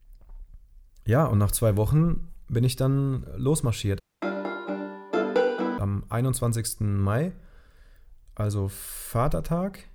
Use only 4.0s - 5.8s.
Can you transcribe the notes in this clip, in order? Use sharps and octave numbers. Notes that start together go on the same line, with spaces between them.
G3 D4 F4
F4
G3 D4
G3 B3 E4 F4 A4
G4 B4
G3 B3 E4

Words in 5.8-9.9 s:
am 21. Mai, also Vatertag